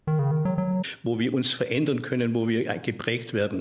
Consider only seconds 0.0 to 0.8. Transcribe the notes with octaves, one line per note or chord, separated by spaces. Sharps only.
D#3
C#3
D#3
F#3
F#3